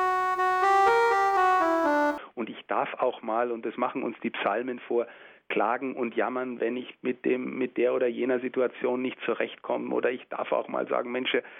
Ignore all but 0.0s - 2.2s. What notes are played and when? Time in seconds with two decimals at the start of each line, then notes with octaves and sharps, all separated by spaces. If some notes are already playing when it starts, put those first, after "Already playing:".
Already playing: F#4
0.38 F#4
0.62 G4
0.86 A#4
1.11 G4
1.36 F#4
1.60 E4
1.84 D4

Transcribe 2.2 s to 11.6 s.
Und ich darf auch mal, und das machen uns die Psalmen vor, klagen und jammern, wenn ich mit dem, mit der oder jener Situation nicht zurechtkomme. Oder ich darf auch mal sagen, Mensch,